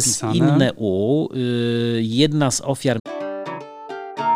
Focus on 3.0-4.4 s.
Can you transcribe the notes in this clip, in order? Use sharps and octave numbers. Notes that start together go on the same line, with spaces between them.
D4 E4 F#4
G3
C#3 E3 F#3
A4
G4 F5
A#2 D3 A#3 A4 E5 A#5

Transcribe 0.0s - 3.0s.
pisane. inne U. Y, jedna z ofiar